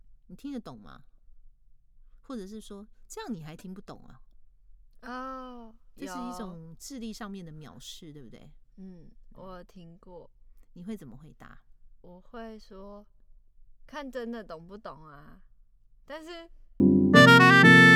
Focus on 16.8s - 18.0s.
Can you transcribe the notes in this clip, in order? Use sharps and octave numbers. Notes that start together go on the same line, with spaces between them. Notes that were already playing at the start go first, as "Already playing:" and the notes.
Already playing: F#2 D3 G3 C4 F4
C3 F3 A#3 D5
A#4
F#4
G4
C3 F3 A#3 A4